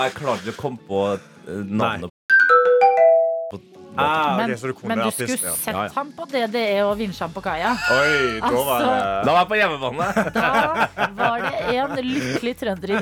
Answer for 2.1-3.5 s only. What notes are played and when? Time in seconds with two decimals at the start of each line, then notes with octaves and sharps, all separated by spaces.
2.30 G6
2.40 F#6
2.49 B4 E6
2.65 B4
2.81 G5
2.97 E5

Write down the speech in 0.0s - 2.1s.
jeg klarte ikke å komme på navnet navnet